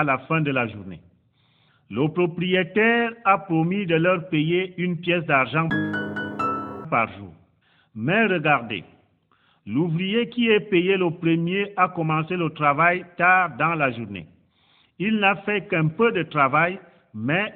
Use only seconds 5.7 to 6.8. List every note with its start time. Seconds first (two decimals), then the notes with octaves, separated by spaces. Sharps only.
5.71 G#2 D#3 G#6
5.93 F#6
6.16 F#6
6.39 E6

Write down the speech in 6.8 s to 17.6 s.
par jour. Mais regardez, l'ouvrier qui est payé le premier a commencé le travail tard dans la journée. Il n'a fait qu'un peu de travail, mais